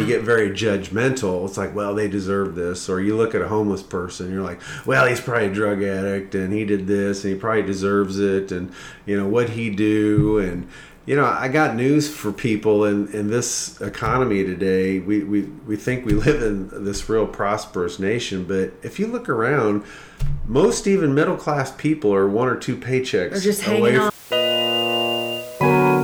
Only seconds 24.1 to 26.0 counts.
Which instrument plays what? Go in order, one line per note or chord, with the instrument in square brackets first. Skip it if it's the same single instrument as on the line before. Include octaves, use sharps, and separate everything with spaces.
[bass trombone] A#2 [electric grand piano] B4 D#5 [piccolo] F7
[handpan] D3 B3 A#4 [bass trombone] F#3 [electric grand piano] G#5 B5 [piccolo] D#7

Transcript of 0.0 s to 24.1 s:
and you get very judgmental. It's like, well, they deserve this. Or you look at a homeless person, you're like, well, he's probably a drug addict and he did this and he probably deserves it. And, you know, what he do? And, you know, I got news for people in, in this economy today. We, we, we think we live in this real prosperous nation, but if you look around, most even middle class people are one or two paychecks away on.